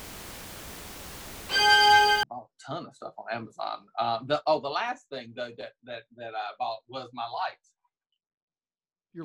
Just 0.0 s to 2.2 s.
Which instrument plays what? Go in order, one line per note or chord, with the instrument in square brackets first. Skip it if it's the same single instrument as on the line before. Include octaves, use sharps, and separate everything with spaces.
[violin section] G#4 G6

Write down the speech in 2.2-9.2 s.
bought a ton of stuff on Amazon. Um, the, oh, the last thing though that that that I bought was my lights. Your